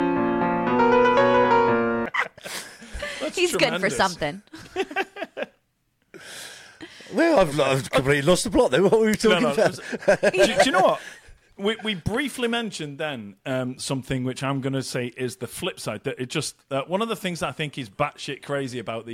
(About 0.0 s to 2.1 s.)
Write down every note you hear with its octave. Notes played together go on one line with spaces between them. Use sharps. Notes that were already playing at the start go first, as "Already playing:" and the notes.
Already playing: F3 C#4
A#2
F3
B2 B3
A#4
B4
B4
B2 C#5
B4
B4
A#4
A#2